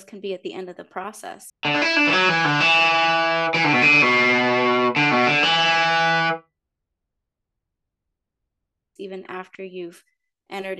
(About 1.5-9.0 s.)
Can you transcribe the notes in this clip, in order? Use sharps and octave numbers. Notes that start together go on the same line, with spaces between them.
D3
D4
E4
D4
E3
F#3
E3
D3
E3
E3
D3
B2
D3
B2
D3
B2
D3
E3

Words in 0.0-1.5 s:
can be at the end of the process